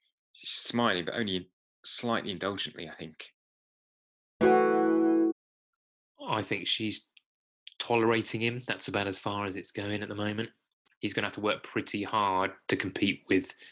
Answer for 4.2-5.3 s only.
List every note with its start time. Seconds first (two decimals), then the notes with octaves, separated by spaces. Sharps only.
4.41 E3 A3 F#4